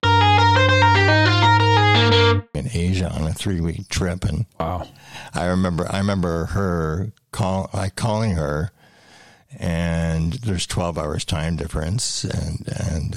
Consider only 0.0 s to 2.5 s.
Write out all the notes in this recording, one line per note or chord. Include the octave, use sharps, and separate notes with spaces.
G2 A#4
G#4
A#4
C5
C5
A#4
G4
G#2 D#4
F4
A#4
A#4
G#4
A#3
G2 A#3